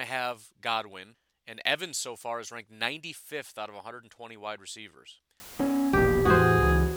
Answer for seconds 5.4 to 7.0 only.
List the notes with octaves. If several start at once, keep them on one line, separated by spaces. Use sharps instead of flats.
B3 C#4
E1 A#1 B2 G4
E2 A2 E3 F#4 G#4 C5
C#2 E3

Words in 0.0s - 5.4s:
have Godwin, and Evans so far is ranked 95th out of 120 wide receivers.